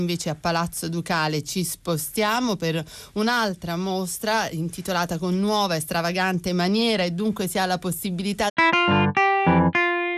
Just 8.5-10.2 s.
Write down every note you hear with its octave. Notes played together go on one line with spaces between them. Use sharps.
E4
F4
G2 D3
G4
F2 E3
F4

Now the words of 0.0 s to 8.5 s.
invece a Palazzo Ducale ci spostiamo per un'altra mostra intitolata con nuova e stravagante maniera e dunque si ha la possibilità